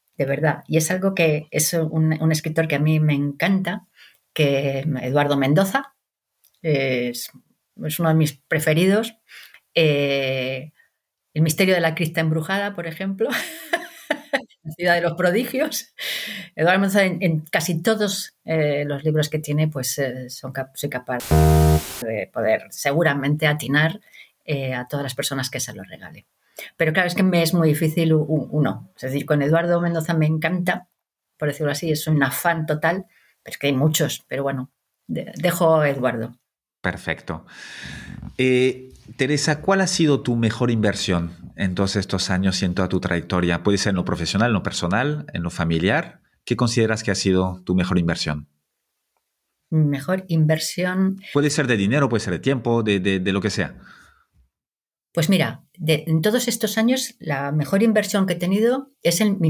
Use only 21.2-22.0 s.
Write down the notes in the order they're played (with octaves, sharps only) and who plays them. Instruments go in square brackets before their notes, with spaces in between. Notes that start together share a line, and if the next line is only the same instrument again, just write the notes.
[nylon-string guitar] D#2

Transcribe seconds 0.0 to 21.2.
de verdad. Y es algo que es un, escritor que a mí me encanta, que Eduardo Mendoza, es, uno de mis preferidos. Eh, el misterio de la crista embrujada, por ejemplo. ciudad de los prodigios. Eduardo Mendoza, en, casi todos eh, los libros que tiene, pues eh, son, soy capaz